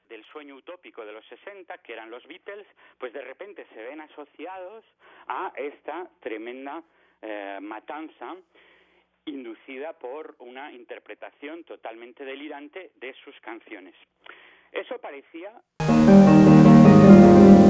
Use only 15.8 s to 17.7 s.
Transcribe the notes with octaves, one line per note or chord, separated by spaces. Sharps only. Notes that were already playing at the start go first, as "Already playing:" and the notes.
Already playing: D#3 G#5
D#2
G3 G5
D#3
D#2
G5
D#2
G#2 D#5
G3
F4
G#2
C4
G3